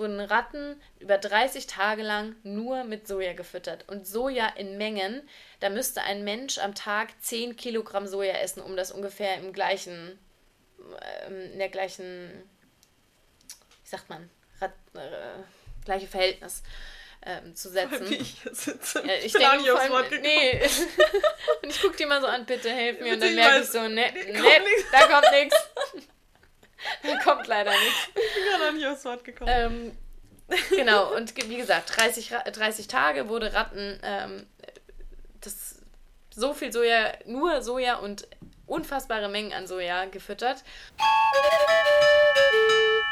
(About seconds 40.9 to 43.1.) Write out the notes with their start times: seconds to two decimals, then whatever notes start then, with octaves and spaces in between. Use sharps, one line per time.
41.00 G#5 A5 C#6 G#6
41.33 C#5 G#5 C#6 G#6
41.43 D5
41.50 E5
41.59 D5
41.67 E5 E6 A6 D7 F#7
41.84 D5
42.01 E6 A6 D7 F#7
42.35 C#5 E6 A6 D7 F#7
42.52 A4
42.69 E6 A6 D7 F#7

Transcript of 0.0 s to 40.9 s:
wurden Ratten über 30 Tage lang nur mit Soja gefüttert. Und Soja in Mengen, da müsste ein Mensch am Tag 10 Kilogramm Soja essen, um das ungefähr im gleichen, ähm, in der gleichen, wie sagt man, Rat, äh, gleiche Verhältnis ähm, zu setzen. Wie ich sitze. Ja, ich, ich denke vor allem, nee. und ich gucke die mal so an, bitte helf mir. Und dann merke ich so, ne, ne, da kommt nichts. da kommt leider nichts. Ich bin gar nicht aufs Wort gekommen. Ähm, genau, und wie gesagt, 30, 30 Tage wurde Ratten ähm, das, so viel Soja, nur Soja und unfassbare Mengen an Soja gefüttert.